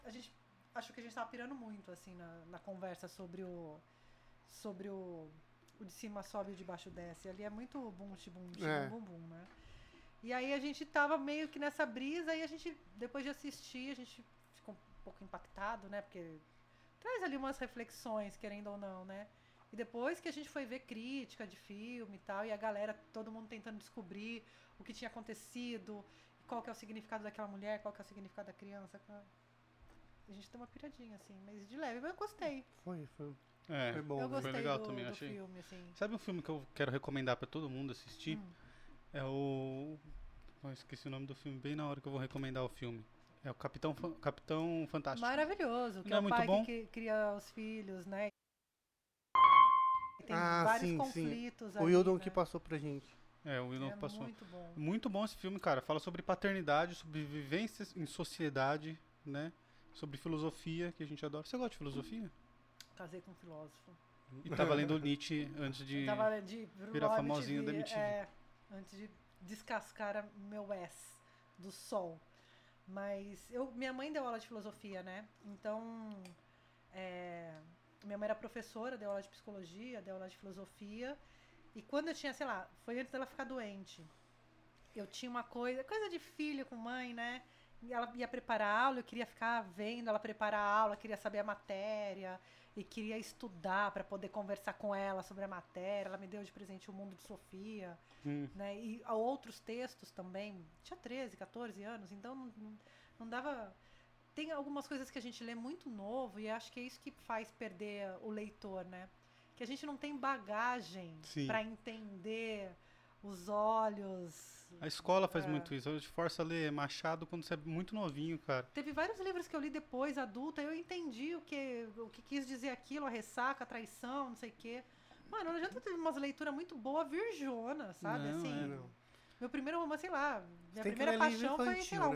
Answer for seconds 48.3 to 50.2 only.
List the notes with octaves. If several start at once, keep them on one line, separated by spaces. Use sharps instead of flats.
C6
C#6
C6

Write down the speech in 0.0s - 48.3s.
A gente achou que a gente tava pirando muito, assim, na, na conversa sobre o. Sobre o. O de cima sobe e o de baixo desce. Ali é muito bum, bum, É. bum, bum, né? E aí a gente tava meio que nessa brisa e a gente, depois de assistir, a gente ficou um pouco impactado, né? Porque traz ali umas reflexões, querendo ou não, né? E depois que a gente foi ver crítica de filme e tal, e a galera, todo mundo tentando descobrir o que tinha acontecido, qual que é o significado daquela mulher, qual que é o significado da criança. A gente deu uma piradinha, assim, mas de leve. Mas eu gostei. Foi, foi. É, Foi bom, eu né? gostei foi legal do, também, do achei. filme, assim. Sabe um filme que eu quero recomendar pra todo mundo assistir? Hum. É o. Eu esqueci o nome do filme bem na hora que eu vou recomendar o filme. É o Capitão, Fa- Capitão Fantástico. Maravilhoso, que Não é é o muito pai bom? que cri- cria os filhos, né?